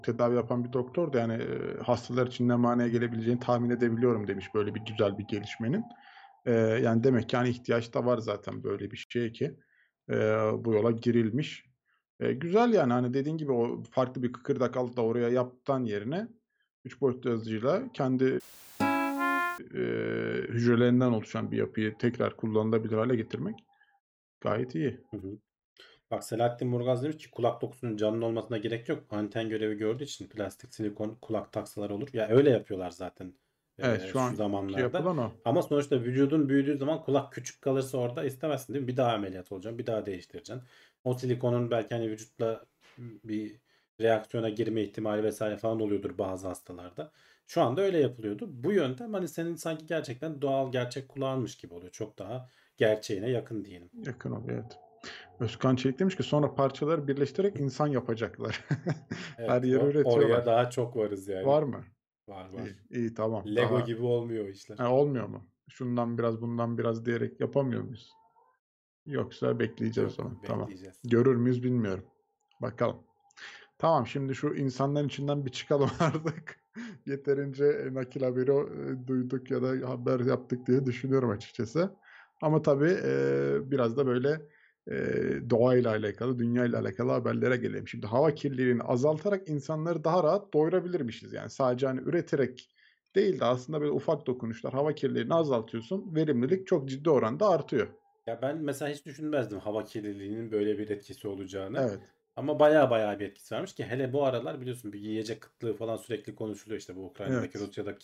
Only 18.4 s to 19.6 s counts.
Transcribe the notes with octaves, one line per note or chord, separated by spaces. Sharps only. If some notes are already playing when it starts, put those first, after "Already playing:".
C#4 E4
F4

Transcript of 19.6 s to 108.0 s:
e, hücrelerinden oluşan bir yapıyı tekrar kullanılabilir hale getirmek gayet iyi. Hı hı. Bak Selahattin Murgaz demiş ki kulak dokusunun canlı olmasına gerek yok. Anten görevi gördüğü için plastik silikon kulak taksalar olur. Ya öyle yapıyorlar zaten. Evet şu, şu an zamanlarda. O. Ama sonuçta vücudun büyüdüğü zaman kulak küçük kalırsa orada istemezsin değil mi? Bir daha ameliyat olacaksın. Bir daha değiştireceksin. O silikonun belki hani vücutla bir reaksiyona girme ihtimali vesaire falan oluyordur bazı hastalarda. Şu anda öyle yapılıyordu. Bu yöntem hani senin sanki gerçekten doğal gerçek kulağınmış gibi oluyor. Çok daha gerçeğine yakın diyelim. Yakın oluyor evet. Özkan Çelik demiş ki sonra parçaları birleştirerek insan yapacaklar. evet, Her yeri üretiyorlar. Oraya daha çok varız yani. Var mı? Var var. İyi, iyi tamam. Lego Daha... gibi olmuyor işler. Ha, olmuyor mu? Şundan biraz bundan biraz diyerek yapamıyor muyuz? Yoksa bekleyeceğiz Yok, o zaman. Tamam. Görür müyüz bilmiyorum. Bakalım. Tamam şimdi şu insanların içinden bir çıkalım artık. Yeterince nakil haberi e, duyduk ya da haber yaptık diye düşünüyorum açıkçası. Ama tabii e, biraz da böyle e, doğayla alakalı, dünyayla alakalı haberlere gelelim. Şimdi hava kirliliğini azaltarak insanları daha rahat doyurabilirmişiz. Yani sadece hani üreterek değil de aslında böyle ufak dokunuşlar hava kirliliğini azaltıyorsun. Verimlilik çok ciddi oranda artıyor. Ya ben mesela hiç düşünmezdim hava kirliliğinin böyle bir etkisi olacağını. Evet. Ama baya baya bir etkisi varmış ki hele bu aralar biliyorsun bir yiyecek kıtlığı falan sürekli konuşuluyor işte bu Ukrayna'daki evet. Rusya'daki